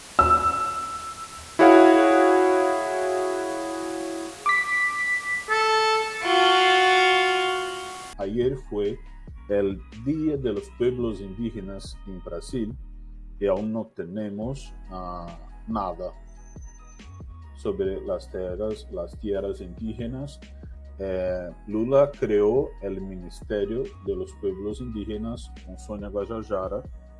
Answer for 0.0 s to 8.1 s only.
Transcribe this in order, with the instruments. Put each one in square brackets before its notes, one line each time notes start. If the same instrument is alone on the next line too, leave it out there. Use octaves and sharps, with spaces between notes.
[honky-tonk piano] E6
[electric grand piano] E4 F#4 G#4 C#5 F5 F#5
[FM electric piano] D6 B6
[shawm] A4
[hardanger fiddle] F4 F#4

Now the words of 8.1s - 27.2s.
Ayer fue el Día de los Pueblos Indígenas en Brasil y aún no tenemos nada sobre las tierras, las tierras indígenas. Eh, Lula creó el Ministerio de los Pueblos Indígenas con Sonia Guajajara,